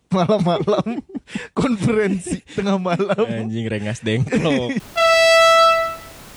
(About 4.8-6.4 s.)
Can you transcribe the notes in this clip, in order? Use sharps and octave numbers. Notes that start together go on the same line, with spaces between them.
E5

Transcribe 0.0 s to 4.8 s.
malam-malam konferensi tengah malam. Anjing rengas dengklok.